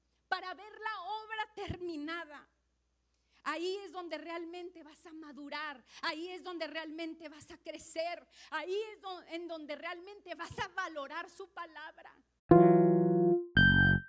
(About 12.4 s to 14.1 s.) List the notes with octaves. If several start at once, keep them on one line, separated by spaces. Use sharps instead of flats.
E3 F#3 F4
F#1 G6